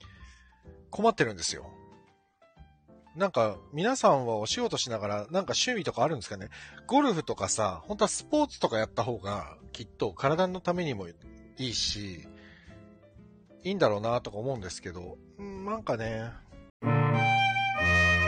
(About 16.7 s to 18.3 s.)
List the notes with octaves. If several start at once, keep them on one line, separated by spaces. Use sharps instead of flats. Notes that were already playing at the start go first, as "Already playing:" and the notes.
A#2 D3
G5
F2 D#5